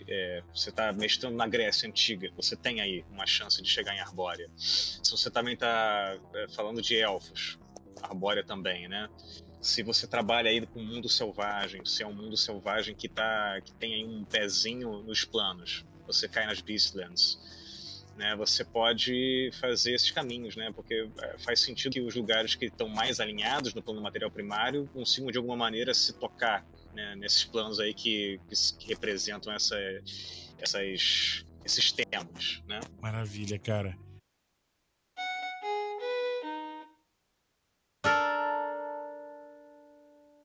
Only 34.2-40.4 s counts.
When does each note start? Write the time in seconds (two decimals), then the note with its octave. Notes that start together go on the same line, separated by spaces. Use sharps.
35.17 F#5
35.62 G#4
36.00 B4
36.44 D#4
38.04 D4 A4 A#4